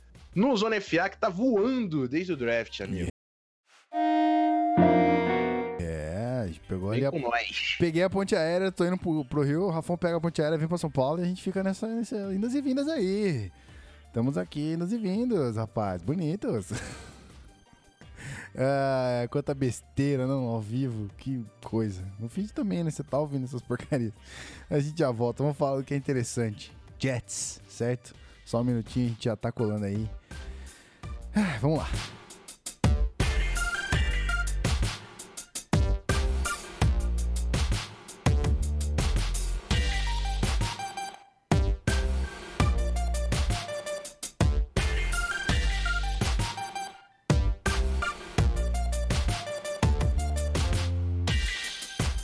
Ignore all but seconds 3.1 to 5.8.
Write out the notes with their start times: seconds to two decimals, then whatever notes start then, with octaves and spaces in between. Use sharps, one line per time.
3.93 D#4 F5
4.77 F2 A#3 D4 D#4 E5
5.27 B3 F#4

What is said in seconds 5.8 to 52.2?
É, pegou vem ali a... nós. Peguei a ponte aérea, tô indo pro, pro Rio, o Rafão pega a ponte aérea, vem pra São Paulo e a gente fica nessa, nessa indas e vindas aí. Estamos aqui, indo e vindos, rapaz, bonitos. ah, quanta besteira, não, ao vivo, que coisa. No feed também, né? Você tá ouvindo essas porcarias. A gente já volta, vamos falar do que é interessante. Jets, certo? Só um minutinho, a gente já tá colando aí. Ah, vamos lá.